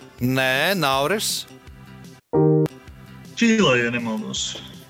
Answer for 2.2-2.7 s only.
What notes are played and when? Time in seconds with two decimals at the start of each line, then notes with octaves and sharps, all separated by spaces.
2.33 D#3 G4 A#4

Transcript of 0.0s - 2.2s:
Nē, Nauris.